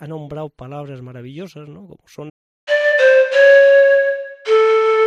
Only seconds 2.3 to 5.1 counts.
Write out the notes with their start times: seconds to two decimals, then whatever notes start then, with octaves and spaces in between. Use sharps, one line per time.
2.69 D5
2.98 C5
3.33 C#5
4.46 A4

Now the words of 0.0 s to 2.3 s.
ha nombrado palabras maravillosas, ¿no? Como son